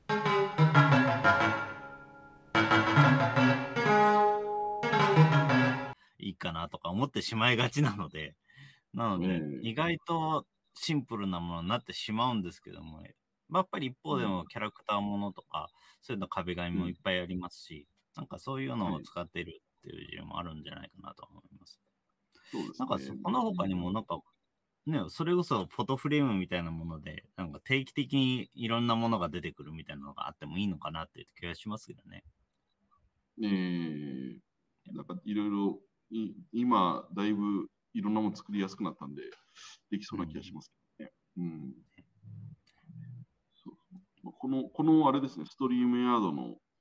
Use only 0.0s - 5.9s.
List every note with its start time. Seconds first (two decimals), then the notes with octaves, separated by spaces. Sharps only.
0.09 G#3
0.25 G3
0.58 D#3
0.75 C#3
0.92 B2
1.07 A#2
1.24 G2
1.40 G#2
2.55 G#2
2.71 G#2
2.87 G#2
2.96 C#3
3.04 B2
3.20 A#2
3.36 B2
3.76 A#3
3.86 G#3
4.83 A#3
4.92 G#3
4.99 G3
5.16 D#3
5.32 C#3
5.49 B2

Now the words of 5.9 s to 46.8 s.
いいかなとか思ってしまいがちなので、なのでう、ん。意外とシンプルなものになってしまうんですけども、やっぱり一方でもキャラクターものとか、そういうの壁紙もいっぱいありますし、なんかそういうのを使ってるっていう事例もあるんじゃないかなと思います。そうですね。なんかそこの他にもなんか、ね、それこそフォトフレームみたいなもので、なんか定期的にいろんなものが出てくるみたいなのがあってもいいのかなっていう気がしますけどね。え。ー、なんかいろいろい今、だいぶいろんなもの作りやすくなったんで、できそうな気がしますけどね。うん。そうそうまあこの、このあれですね、ストリームヤードの